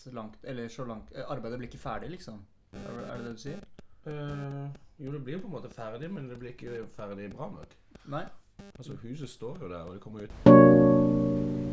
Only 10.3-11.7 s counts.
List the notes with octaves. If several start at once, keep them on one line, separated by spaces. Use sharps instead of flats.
C3 F#3 A#3 D4 C#5